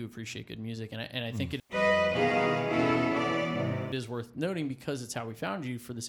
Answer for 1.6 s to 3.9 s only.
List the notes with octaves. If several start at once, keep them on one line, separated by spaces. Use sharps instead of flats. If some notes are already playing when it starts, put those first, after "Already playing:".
F2 G3 B4 D#5
B2 D#3 E3 B3 G#4 F5
E2 B2 B3 C#4 E4 A4
E3 B3 D5
G#2 C3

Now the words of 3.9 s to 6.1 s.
is worth noting because it's how we found you for this